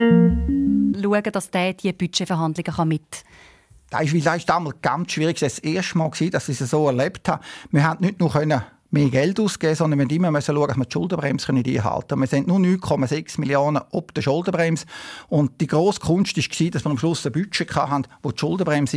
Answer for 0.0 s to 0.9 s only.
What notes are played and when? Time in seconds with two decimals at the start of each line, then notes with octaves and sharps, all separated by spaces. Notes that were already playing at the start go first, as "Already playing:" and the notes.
Already playing: A#3
0.11 F3
0.30 C#2
0.49 C#4
0.67 G#3